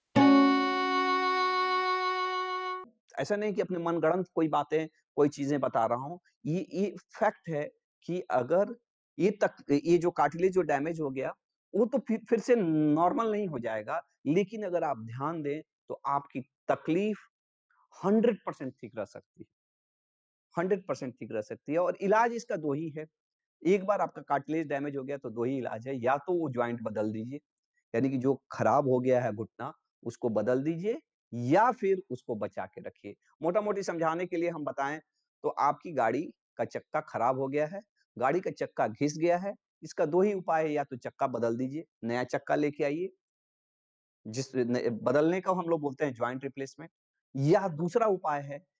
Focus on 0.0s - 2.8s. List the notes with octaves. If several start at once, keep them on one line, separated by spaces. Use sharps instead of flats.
C#4 F#4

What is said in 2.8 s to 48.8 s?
ऐसा नहीं कि अपने मनगढ़ंत कोई बातें, कोई चीज़ें बता रहा हूँ। ये ये फैक्ट है कि अगर ये तक ये जो कार्टिलेज जो डैमेज हो गया, वो तो फिर फिर से नॉर्मल नहीं हो जाएगा, लेकिन अगर आप ध्यान दें, तो आपकी तकलीफ़ 100% ठीक रह सकती है। 100% ठीक रह सकती है और इलाज इसका दो ही है। एक बार आपका कार्टिलेज डैमेज हो गया, तो दो ही इलाज है, या तो वो ज्वाइंट बदल दीजिए, यानी कि जो खराब हो गया है घुटना, उसको बदल दीजिए या फिर उसको बचा के रखिए। मोटा-मोटी समझाने के लिए हम बताएँ तो आपकी गाड़ी का चक्का खराब हो गया है, गाड़ी का चक्का घिस गया है, इसका दो ही उपाय है, या तो चक्का बदल दीजिए, नया चक्का लेके आइए। जिस बदलने को हम लोग बोलते हैं जॉइंट रिप्लेसमेंट या दूसरा उपाय है